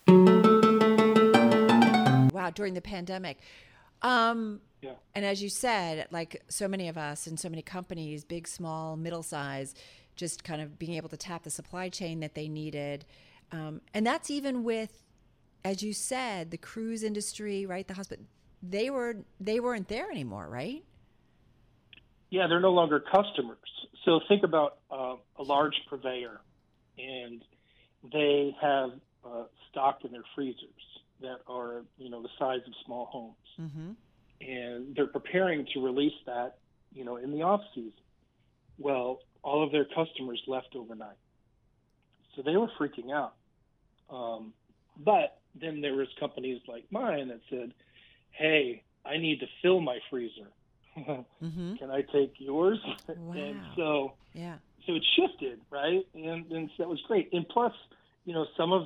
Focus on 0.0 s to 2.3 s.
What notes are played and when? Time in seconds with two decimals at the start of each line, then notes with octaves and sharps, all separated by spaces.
0.08 F#3
0.27 A3
0.44 A3
0.63 A3
0.81 A3
0.98 A3
1.16 A3
1.34 A#2 G5
1.51 A3
1.69 A#2 A5
1.82 G5
1.87 A3
1.94 F#5
2.06 C3 G5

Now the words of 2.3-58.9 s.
Wow. During the pandemic. Um, yeah. And as you said, like so many of us and so many companies, big, small, middle size, just kind of being able to tap the supply chain that they needed. Um, and that's even with as you said, the cruise industry, right? The hospital, they were they weren't there anymore, right? Yeah, they're no longer customers. So think about uh, a large purveyor, and they have uh, stock in their freezers that are you know the size of small homes, mm-hmm. and they're preparing to release that you know in the off season. Well, all of their customers left overnight, so they were freaking out. Um, but then there was companies like mine that said, "Hey, I need to fill my freezer. mm-hmm. Can I take yours?" Wow. and so yeah, so it shifted, right? And and so that was great. And plus, you know, some of